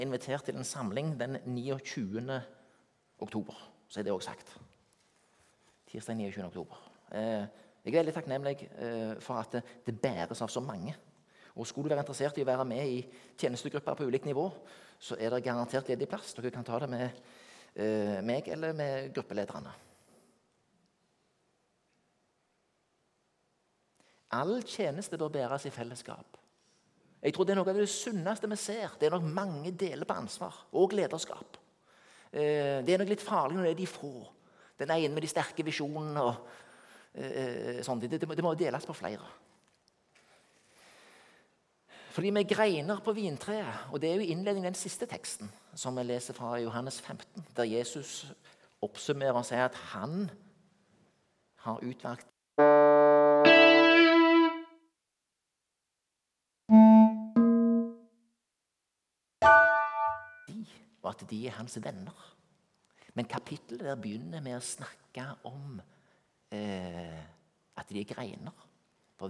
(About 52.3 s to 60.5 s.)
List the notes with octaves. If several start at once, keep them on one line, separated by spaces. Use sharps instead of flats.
D3
E4
A3
A#3
E5 A5 D6 F#6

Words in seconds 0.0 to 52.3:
er invitert til en samling den 29. oktober. Så er det òg sagt. Tirsdag 29. oktober. Eh, jeg er veldig takknemlig eh, for at det, bæres av så mange. Og Skulle du være interessert i å være med i tjenestegrupper på ulikt nivå, så er det garantert ledig plass. Dere kan ta det med eh, meg eller med gruppelederne. All tjeneste bør bæres i fellesskap. Jeg tror Det er noe av det sunneste vi ser. Det er nok mange deler på ansvar og lederskap. Eh, det er nok litt farlig når det er de få. Den ene med de sterke visjonene. og sånn. sånt. Det, det, det må deles på flere. Fordi vi greiner på vintreet. Og det er jo innledningen i den siste teksten, som vi leser fra Johannes 15, der Jesus oppsummerer og sier at han har utvalgt